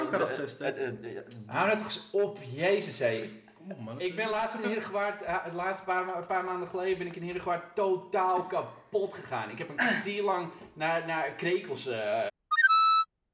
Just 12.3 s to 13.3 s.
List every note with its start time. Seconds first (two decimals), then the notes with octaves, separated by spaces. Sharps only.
12.51 D#6
12.57 A#6
12.63 G6
12.69 E6